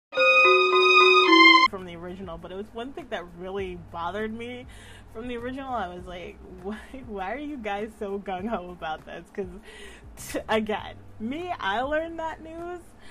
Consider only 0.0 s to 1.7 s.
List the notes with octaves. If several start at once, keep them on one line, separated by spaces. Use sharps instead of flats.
C5 D#6
F#4
F#4 D#6
F#4
E4 C6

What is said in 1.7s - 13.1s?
from the original, but it was one thing that really bothered me from the original. I was like, why, why are you guys so gung ho about this? Because, t- again, me, I learned that news.